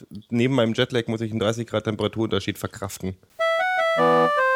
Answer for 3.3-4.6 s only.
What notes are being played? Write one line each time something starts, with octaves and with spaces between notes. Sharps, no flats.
E5
F#5
E5
E3 B3 D5
C5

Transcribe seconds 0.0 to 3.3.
Äh. Neben meinem Jetlag muss ich einen 30 Grad Temperaturunterschied verkraften.